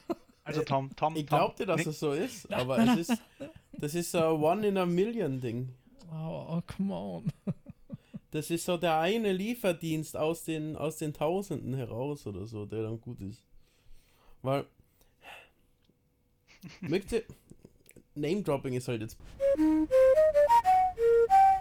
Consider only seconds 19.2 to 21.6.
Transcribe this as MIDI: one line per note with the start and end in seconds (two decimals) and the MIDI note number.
19.41 19.54 73
19.57 19.84 63
19.91 20.13 72
20.15 20.30 75
20.34 20.47 74
20.48 20.58 82
20.65 20.86 78
20.98 21.24 70
21.30 21.51 79